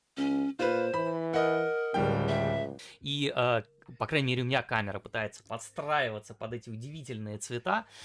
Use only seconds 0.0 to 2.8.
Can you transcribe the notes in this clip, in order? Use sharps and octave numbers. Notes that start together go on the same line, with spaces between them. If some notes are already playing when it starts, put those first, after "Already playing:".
C#2 C#4
A#2 F4 B4 C5
E3 B5
A#4 D#5 F#5
D1 C#2 G3 G5
E5